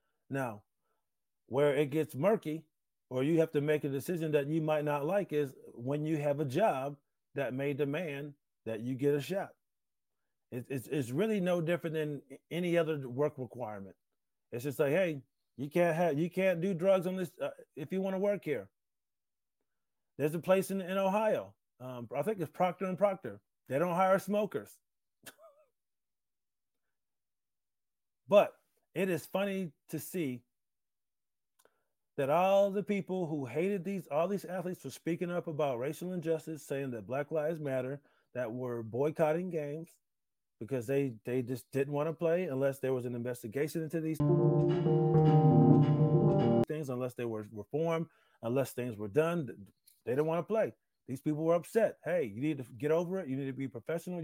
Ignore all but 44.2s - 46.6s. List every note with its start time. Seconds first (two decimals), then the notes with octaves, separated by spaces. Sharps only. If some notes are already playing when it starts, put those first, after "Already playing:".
Already playing: D3
44.29 F3
44.39 D#3
44.48 F3
44.73 F3
44.86 D#3
45.14 D#3
45.28 D3
45.43 C3
45.51 A#2
45.61 C3
45.70 D3
45.99 D#3
46.13 F3
46.21 G#3
46.28 G3
46.41 A#2